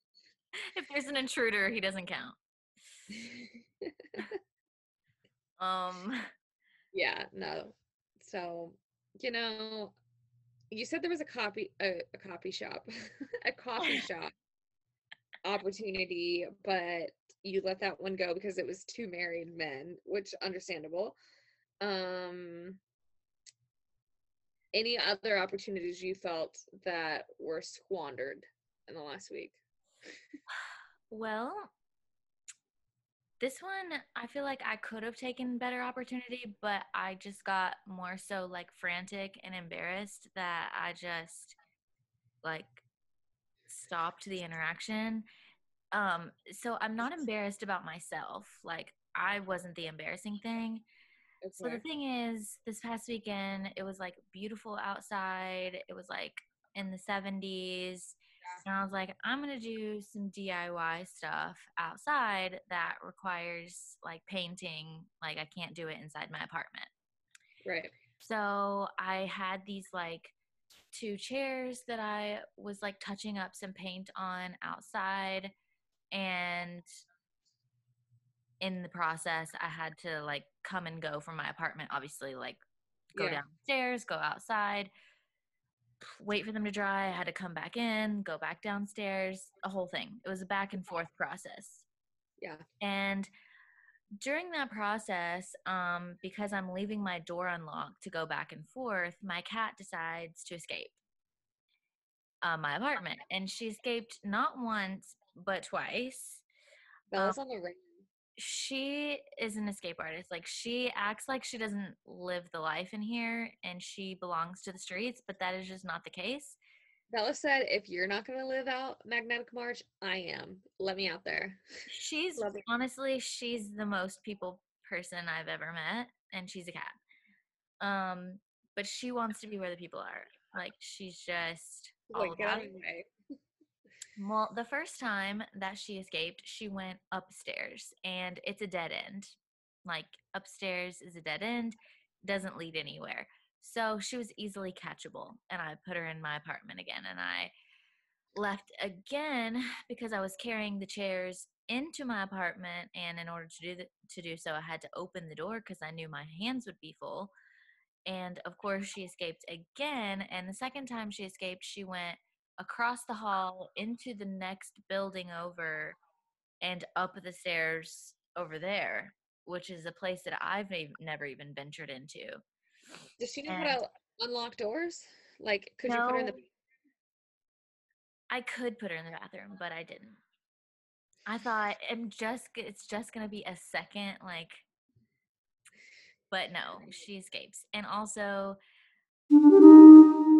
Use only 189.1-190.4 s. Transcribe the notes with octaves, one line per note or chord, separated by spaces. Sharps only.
D4
D4
G4
D#4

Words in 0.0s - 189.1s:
if there's an intruder, he doesn't count. um. Yeah. No. So you know, you said there was a copy a, a copy shop, a coffee shop opportunity, but you let that one go because it was two married men, which understandable. Um any other opportunities you felt that were squandered in the last week? well, this one I feel like I could have taken better opportunity, but I just got more so like frantic and embarrassed that I just like stopped the interaction. Um so I'm not embarrassed about myself. Like I wasn't the embarrassing thing. Okay. So the thing is, this past weekend, it was like beautiful outside. It was like in the 70s. Yeah. And I was like, I'm going to do some DIY stuff outside that requires like painting. Like, I can't do it inside my apartment. Right. So I had these like two chairs that I was like touching up some paint on outside. And in the process i had to like come and go from my apartment obviously like go yeah. downstairs go outside wait for them to dry i had to come back in go back downstairs a whole thing. It was a back and forth process. Yeah. And during that process um, because i'm leaving my door unlocked to go back and forth my cat decides to escape uh, my apartment. And she escaped not once but twice. Bella's um, on the ring she is an escape artist. Like she acts like she doesn't live the life in here and she belongs to the streets, but that is just not the case. Bella said, if you're not going to live out Magnetic March, I am. Let me out there. She's honestly, she's the most people person I've ever met, and she's a cat. Um, but she wants to be where the people are. Like she's just all about it. Well, the first time that she escaped, she went upstairs and it's a dead end. Like upstairs is a dead end, doesn't lead anywhere. So she was easily catchable. And I put her in my apartment again and I left again because I was carrying the chairs into my apartment and in order to do the, to do so I had to open the door cuz I knew my hands would be full. And of course she escaped again and the second time she escaped she went across the hall into the next building over and up the stairs over there, which is a place that I've never even ventured into. Does she know and how to unlock doors? Like, could no, you put her in the? I could put her in the bathroom, but I didn't. I thought I'm just it's just gonna be a second, like, but no, she escapes, and also